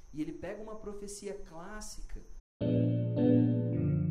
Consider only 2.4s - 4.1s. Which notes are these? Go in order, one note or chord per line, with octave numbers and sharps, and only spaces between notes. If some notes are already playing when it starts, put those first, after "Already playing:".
A#2 F3 G#3 B3 D4
A#2 F3 G#3 B3 D4
F#2 D3 F3